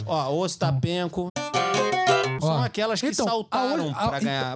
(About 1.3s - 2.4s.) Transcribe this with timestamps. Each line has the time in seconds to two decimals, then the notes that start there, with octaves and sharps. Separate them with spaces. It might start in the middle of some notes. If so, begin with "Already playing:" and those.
1.36 D4
1.54 F3 G3 F#4 G4
1.74 G#3 F#4 G4 C5
1.92 F#4
2.07 F4 G4 B4 E5
2.24 C3